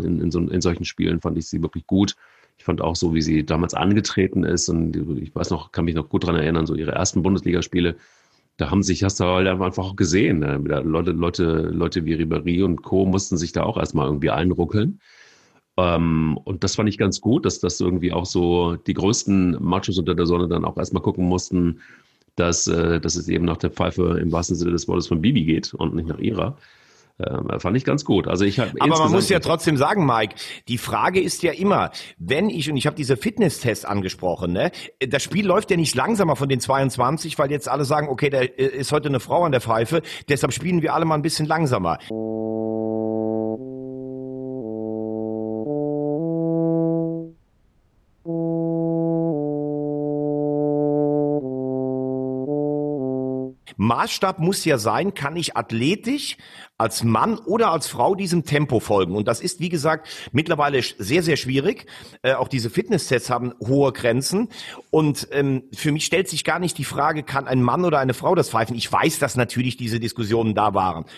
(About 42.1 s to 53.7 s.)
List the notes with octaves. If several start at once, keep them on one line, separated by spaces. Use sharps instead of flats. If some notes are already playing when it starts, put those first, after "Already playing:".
Already playing: A2
C3
A2
D3
E3
E3
D3
C3
D3
C3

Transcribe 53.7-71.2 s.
Maßstab muss ja sein, kann ich athletisch als Mann oder als Frau diesem Tempo folgen. Und das ist, wie gesagt, mittlerweile sehr, sehr schwierig. Äh, auch diese Fitnesstests haben hohe Grenzen. Und ähm, für mich stellt sich gar nicht die Frage, kann ein Mann oder eine Frau das pfeifen? Ich weiß, dass natürlich diese Diskussionen da waren.